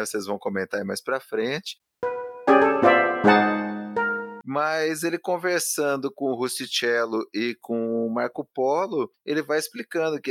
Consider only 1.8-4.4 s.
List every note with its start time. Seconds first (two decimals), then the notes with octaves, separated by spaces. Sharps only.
2.03 B4
2.47 C#4 G4 G#4 D5 G#5
2.62 A4
2.82 B3 F4 C5 D5 E5
3.24 G#3 D#4 G#4 C5 F#5 A5
3.97 A#4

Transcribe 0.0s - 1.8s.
Vocês vão comentar aí mais pra frente.